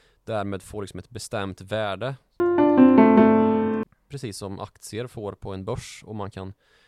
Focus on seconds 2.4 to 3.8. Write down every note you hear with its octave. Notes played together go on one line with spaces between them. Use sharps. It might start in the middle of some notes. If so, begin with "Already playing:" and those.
Already playing: F4
D4
C4
A3
A3